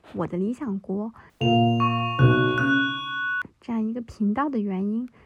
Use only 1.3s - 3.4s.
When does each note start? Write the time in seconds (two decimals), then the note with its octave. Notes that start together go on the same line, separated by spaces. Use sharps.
1.41 A#2 F7
1.80 C#6
2.19 B1 B2 F#6
2.57 C#3 F#6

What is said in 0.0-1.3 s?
我的理想国